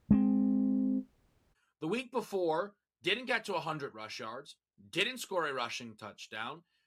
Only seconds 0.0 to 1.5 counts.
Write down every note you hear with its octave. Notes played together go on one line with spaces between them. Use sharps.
G#3 A#3 C4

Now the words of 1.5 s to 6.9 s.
The week before, didn't get to 100 rush yards, didn't score a rushing touchdown.